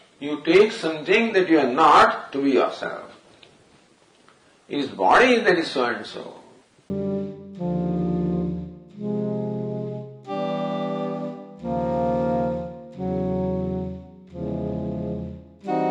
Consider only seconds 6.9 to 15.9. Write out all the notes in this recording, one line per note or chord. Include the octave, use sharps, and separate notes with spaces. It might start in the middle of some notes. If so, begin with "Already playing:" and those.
Already playing: F#2 D3 G3
D#2 D3 F3
C3 F3 G#3
E3 G3 B3 D4 G4
D#2 C#3 F3 A#3
E2 C#3 F#3
E2 C#3 F3 G#3
E3 G3 C4 D#4 F#4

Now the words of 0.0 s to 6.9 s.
you take something that you are not to be yourself. It is body that is so and so.